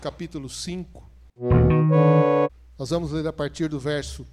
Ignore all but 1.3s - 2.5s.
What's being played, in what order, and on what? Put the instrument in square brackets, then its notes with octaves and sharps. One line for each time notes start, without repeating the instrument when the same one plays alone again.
[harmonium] B2
[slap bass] D#1 D2
D#3
[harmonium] D3 B4 C#5